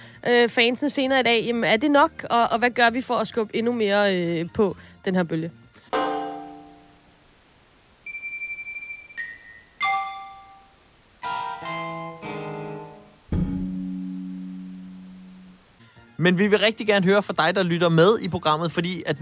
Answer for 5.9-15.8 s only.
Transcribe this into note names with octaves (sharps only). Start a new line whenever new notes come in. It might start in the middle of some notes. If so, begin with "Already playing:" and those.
D3 F3 C4
D7
A#6 B6
G5 D6 C7
A#4 F5 G5 B5
E3 C6
D3 D#3 G#3
F#3 C#4